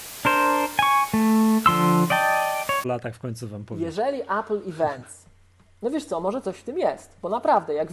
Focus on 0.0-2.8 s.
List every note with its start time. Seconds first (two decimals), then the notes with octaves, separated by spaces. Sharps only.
0.25 D4 A#4 C5
0.79 G#5 C#6
1.14 A3
1.66 D3 F3 C6 E6
2.10 D5 D#5 G5 A5
2.69 C#5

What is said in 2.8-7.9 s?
latach w końcu wam powiem. Jeżeli Apple Events, no wiesz co, może coś w tym jest, bo naprawdę, jak